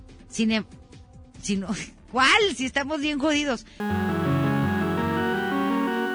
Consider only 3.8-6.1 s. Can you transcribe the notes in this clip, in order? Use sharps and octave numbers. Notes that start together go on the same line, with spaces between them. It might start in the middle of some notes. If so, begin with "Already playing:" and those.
Already playing: G#3
F#2
E3
C#3
G#3
F#2
E3
A#3
F#4
G3
C#4
A#3
F#4